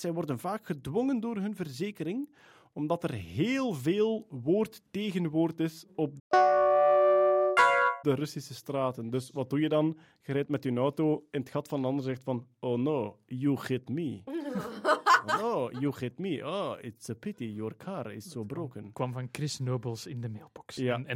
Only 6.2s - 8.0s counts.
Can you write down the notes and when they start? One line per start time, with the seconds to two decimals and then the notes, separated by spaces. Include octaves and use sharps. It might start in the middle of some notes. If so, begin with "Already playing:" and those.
6.33 F#4 D5
7.57 B4 C#5 F5